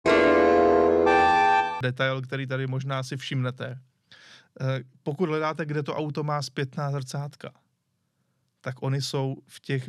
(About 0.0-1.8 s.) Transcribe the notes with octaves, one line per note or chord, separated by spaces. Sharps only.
E2 A3 A#3 D4 F4
G5 A5 D6